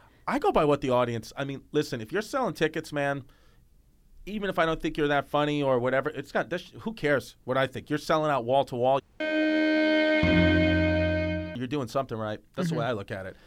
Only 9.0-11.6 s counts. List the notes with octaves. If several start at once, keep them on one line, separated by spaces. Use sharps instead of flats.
D#4
F2 F3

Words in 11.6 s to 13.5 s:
You're doing something right. That's the way Mhm. I look at it.